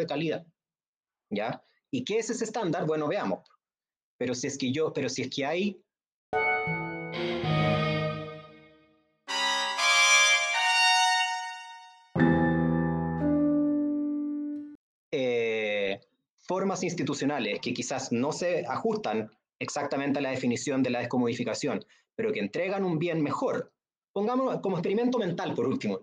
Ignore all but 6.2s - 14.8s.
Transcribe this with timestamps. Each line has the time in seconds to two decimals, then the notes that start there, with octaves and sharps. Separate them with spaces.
6.33 A4 D#5 F#5
6.67 E3
7.14 A#3 F4 F#4 C5
7.43 D2 G#2 D#3 C#5 D#5 F#5
7.75 D#4
9.29 G#3 C#4 G4 A#5 B5
9.77 C#5 D#5 F5 G#5 C6 D6
10.54 F#5 A#5
12.16 E2 E3 B3 G4 C5 A6
13.21 D4